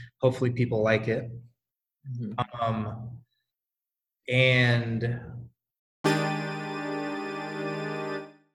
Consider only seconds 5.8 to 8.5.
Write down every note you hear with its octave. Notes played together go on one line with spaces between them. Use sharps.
D#3 G#3 D4 G4 A6 D#7